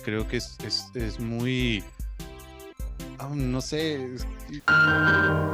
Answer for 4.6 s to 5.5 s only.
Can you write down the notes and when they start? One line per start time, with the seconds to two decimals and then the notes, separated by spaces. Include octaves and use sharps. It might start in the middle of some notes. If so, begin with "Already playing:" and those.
4.68 D#3 F6
4.87 D#3 G6
5.07 G3 G6
5.27 D#3